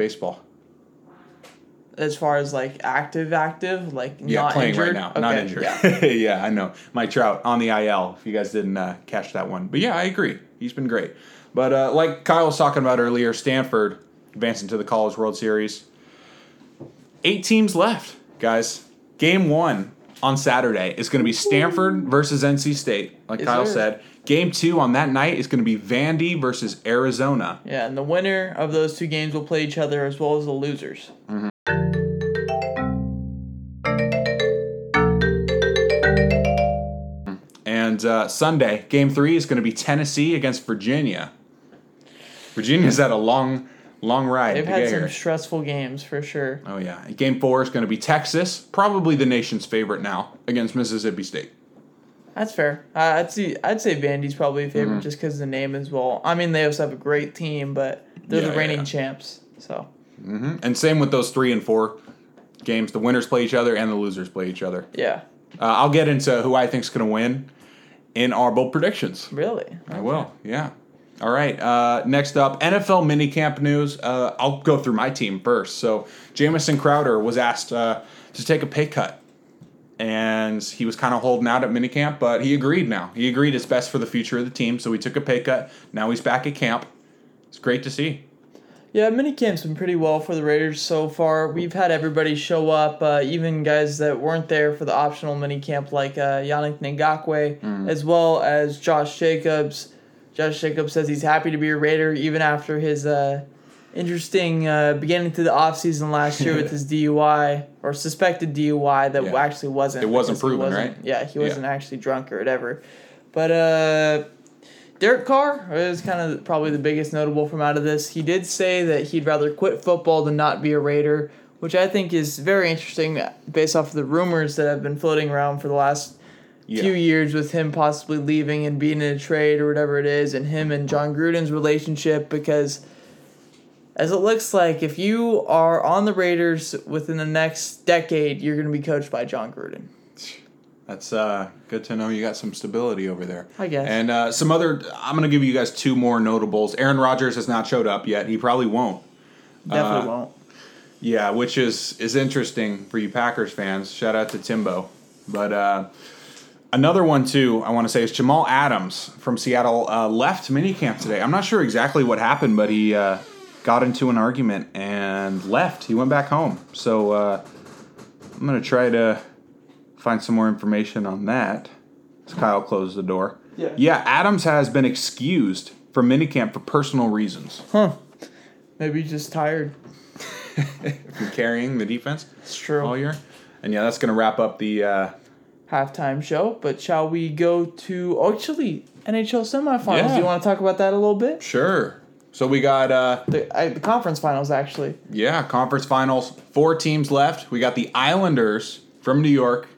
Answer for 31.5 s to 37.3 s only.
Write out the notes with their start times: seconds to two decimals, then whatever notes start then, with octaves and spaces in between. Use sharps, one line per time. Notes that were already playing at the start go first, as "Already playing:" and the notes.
31.67 F2 D3 F3 G4 A#4
31.93 A4
32.21 A4
32.35 G4 A#4
32.48 E5 G5
32.62 C5 E5
32.76 D2 C3 G3 C4
33.85 C3 E3 A3 D4 A#4 D5
33.99 A#4 D5
34.12 C5 E5
34.26 A#4 D5
34.40 A4 C5
34.94 D2 C3 F3 A#3 D4 A4
35.21 G4 A#4
35.48 A4 C5
35.62 G4 A#4
35.76 A4 C5
35.90 A#4 D5
36.03 D2 D3 G3 G4 A#4
36.17 A#4 D5
36.31 C5 E5
36.45 D5 F5
36.58 D5 F5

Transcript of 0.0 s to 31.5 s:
baseball. as far as like active, active, like Yeah, not playing injured. right now, not injured. Yeah. Yeah. I know. Mike Trout on the IL. If you guys didn't uh, catch that one, but yeah, I agree. He's been great. But uh, like Kyle was talking about earlier, Stanford advancing to the College World Series. Eight teams left, guys. Game one on Saturday is going to be Stanford versus NC State, like Yes, Kyle sir. said. Game two on that night is going to be Vandy versus Arizona. Yeah, and the winner of those two games will play each other as well as the losers.